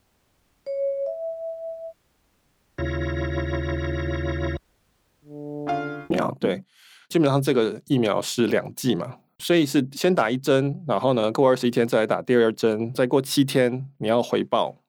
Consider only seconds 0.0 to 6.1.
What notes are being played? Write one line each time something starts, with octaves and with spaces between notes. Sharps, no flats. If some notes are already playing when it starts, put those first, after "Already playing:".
C#5
E5
D#2 C#3 E4 F4 C#5 A#6
D3
C#3 F4 F5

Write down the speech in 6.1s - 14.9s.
疫苗对，基本上这个疫苗是两剂嘛。所以是先打一针，然后呢，过二十一天再来打第二针，再过七天你要回报。